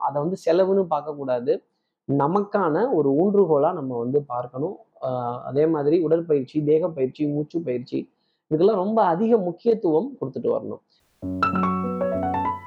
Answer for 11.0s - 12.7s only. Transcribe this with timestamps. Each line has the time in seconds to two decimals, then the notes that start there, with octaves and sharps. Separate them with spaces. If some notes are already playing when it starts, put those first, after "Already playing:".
11.22 F#2
11.43 E6
11.53 F#3 E6
11.63 C#6
11.83 B3
12.01 C#5
12.12 F#2 E5
12.23 F#5
12.34 A5
12.45 B5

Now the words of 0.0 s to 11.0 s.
அதை வந்து செலவுன்னு பார்க்கக்கூடாது. நமக்கான ஒரு ஊன்றுகோலா நம்ம வந்து பார்க்கணும். ஆஹ் அதே மாதிரி உடற்பயிற்சி தேக பயிற்சி மூச்சு பயிற்சி இதுக்கெல்லாம் ரொம்ப அதிக முக்கியத்துவம் கொடுத்துட்டு வரணும்.